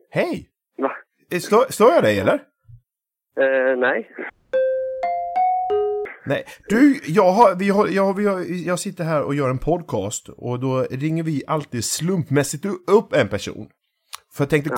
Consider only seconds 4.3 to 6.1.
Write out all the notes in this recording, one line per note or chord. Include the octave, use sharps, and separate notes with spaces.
C5
F5
F#5
G#4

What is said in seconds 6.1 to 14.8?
Nej. Du, jag, har, vi har, jag, vi har, jag sitter här och gör en podcast och då ringer vi alltid slumpmässigt upp en person. För jag tänkte Ja.